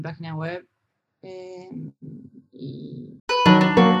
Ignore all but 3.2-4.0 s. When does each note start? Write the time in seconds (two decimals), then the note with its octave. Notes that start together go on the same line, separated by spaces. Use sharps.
3.29 B4
3.46 D#3 F#3 D4
3.61 D4
3.77 F#3 A#3 F#4